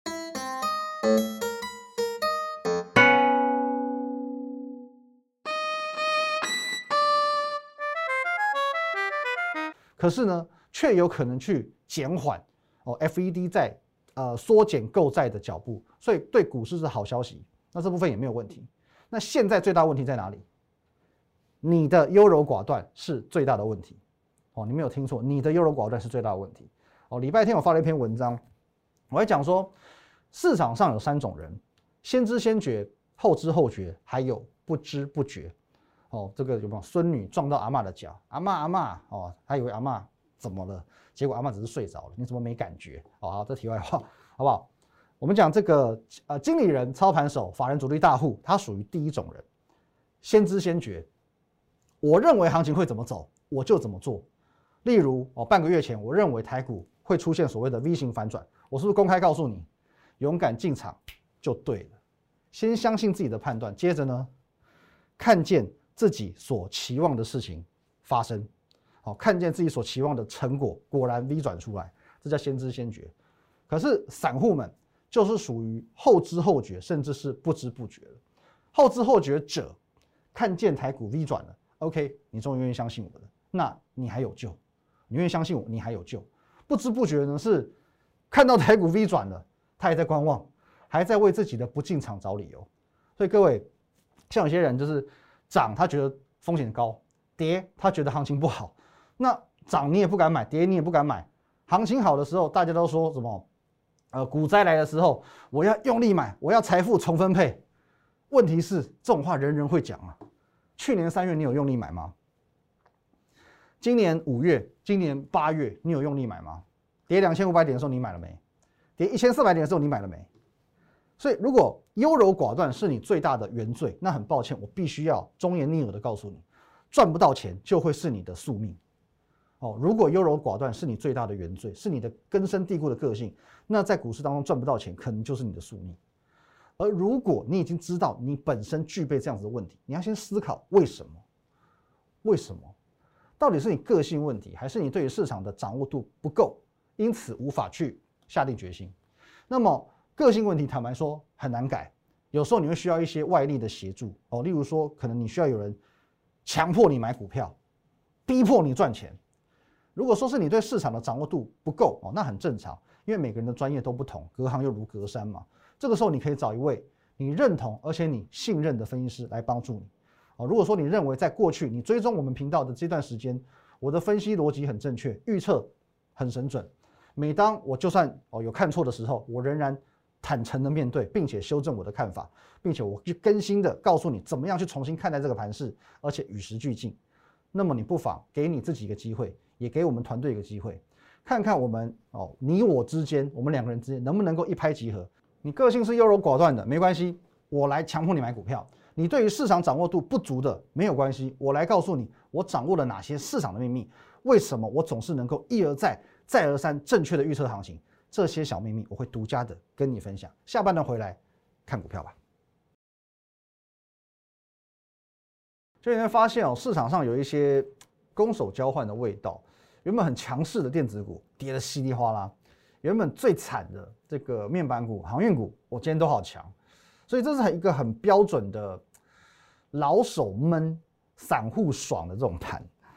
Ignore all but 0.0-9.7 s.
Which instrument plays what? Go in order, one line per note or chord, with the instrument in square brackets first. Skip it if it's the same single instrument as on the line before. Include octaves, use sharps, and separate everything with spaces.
[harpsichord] E4
C4
D#5
A2
E5
A#4
B5
A#4
D#5
F2
[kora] B3 C#4 F#5
[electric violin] D#5
D#5
B6
D5
[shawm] D5
E5
C5
F5
G#5
C#5
E5
G4
D5
B4
F5
D#4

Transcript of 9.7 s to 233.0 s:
可是呢，却有可能去减缓 哦，FED 在 呃缩减购债的脚步，所以对股市是好消息。那这部分也没有问题。那现在最大问题在哪里？你的优柔寡断是最大的问题。哦，你没有听错，你的优柔寡断是最大的问题。哦，礼拜天我发了一篇文章，我还讲说，市场上有三种人：先知先觉、后知后觉，还有不知不觉。哦，这个有没有孙女撞到阿妈的脚？阿妈阿妈哦，还以为阿妈怎么了？结果阿妈只是睡着了，你怎么没感觉？哦，好，这题外话，好不好？我们讲这个呃，经理人、操盘手、法人主力大户，他属于第一种人，先知先觉。我认为行情会怎么走，我就怎么做。例如哦，半个月前，我认为台股会出现所谓的 V 型反转，我是不是公开告诉你，勇敢进场就对了。先相信自己的判断，接着呢，看见自己所期望的事情发生，好，看见自己所期望的成果果然 V 转出来，这叫先知先觉。可是散户们就是属于后知后觉，甚至是不知不觉的。后知后觉者 看见台股 V 转了，OK，你终于愿意相信我了，那你还有救。你愿意相信我，你还有救。不知不觉呢，是 看到台股 V 转了，他也在观望，还在为自己的不进场找理由。所以各位，像有些人就是涨，他觉得风险高；跌，他觉得行情不好。那涨你也不敢买，跌你也不敢买。行情好的时候，大家都说什么？呃，股灾来的时候，我要用力买，我要财富重分配。问题是，这种话人人会讲啊。去年三月，你有用力买吗？今年五月，今年八月，你有用力买吗？跌两千五百点的时候，你买了没？跌一千四百点的时候，你买了没？所以，如果优柔寡断是你最大的原罪，那很抱歉，我必须要忠言逆耳的告诉你，赚不到钱就会是你的宿命。哦，如果优柔寡断是你最大的原罪，是你的根深蒂固的个性，那在股市当中赚不到钱，可能就是你的宿命。而如果你已经知道你本身具备这样子的问题，你要先思考为什么？为什么？到底是你个性问题，还是你对于市场的掌握度不够，因此无法去下定决心？那么个性问题，坦白说很难改，有时候你会需要一些外力的协助哦，例如说，可能你需要有人强迫你买股票，逼迫你赚钱。如果说是你对市场的掌握度不够哦，那很正常，因为每个人的专业都不同，隔行又如隔山嘛。这个时候你可以找一位你认同而且你信任的分析师来帮助你。哦，如果说你认为在过去你追踪我们频道的这段时间，我的分析逻辑很正确，预测很神准，每当我就算哦有看错的时候，我仍然坦诚的面对，并且修正我的看法，并且我去更新的告诉你怎么样去重新看待这个盘势，而且与时俱进。那么你不妨给你自己一个机会，也给我们团队一个机会，看看我们哦你我之间，我们两个人之间能不能够一拍即合。你个性是优柔寡断的，没关系，我来强迫你买股票。你对于市场掌握度不足的没有关系，我来告诉你，我掌握了哪些市场的秘密，为什么我总是能够一而再、再而三正确的预测行情，这些小秘密我会独家的跟你分享。下半段回来看股票吧。所以你会发现哦，市场上有一些攻守交换的味道，原本很强势的电子股跌得稀里哗啦，原本最惨的这个面板股、航运股，我今天都好强。所以这是一个很标准的老手闷、散户爽的这种盘